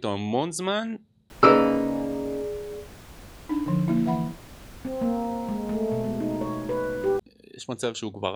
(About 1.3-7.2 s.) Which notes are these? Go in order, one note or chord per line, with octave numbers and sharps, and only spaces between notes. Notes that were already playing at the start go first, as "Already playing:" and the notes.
C#3 A#3 D#4 G#4 B4 D5 E6
D4 D#4
D3 F3
A#3 E4
E3 E5 F#5 B5
C4
A#3
G#3
A3
B2
G#3
D#4
C#5
B4
G4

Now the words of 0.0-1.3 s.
איתו המון זמן.